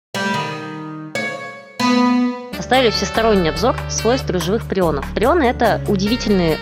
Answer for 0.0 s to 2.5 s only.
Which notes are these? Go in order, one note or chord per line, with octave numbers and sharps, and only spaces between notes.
G3
D#3
C#5
B3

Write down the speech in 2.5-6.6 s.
составили всесторонний обзор свойств дрожжевых прионов. Прионы– это удивительные